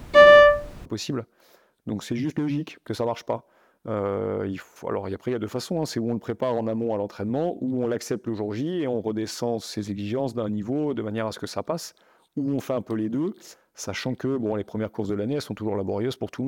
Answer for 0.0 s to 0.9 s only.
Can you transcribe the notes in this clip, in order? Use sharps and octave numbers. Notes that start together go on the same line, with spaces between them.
D5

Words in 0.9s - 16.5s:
possible. Donc c'est juste logique que ça marche pas. Euh, il alors après il y a deux façons, hein. c'est où on le prépare en amont à l'entraînement, où on l'accepte le jour J et on redescend ses exigences d'un niveau de manière à ce que ça passe, ou on fait un peu les deux, sachant que bon les premières courses de l'année elles sont toujours laborieuses pour tout le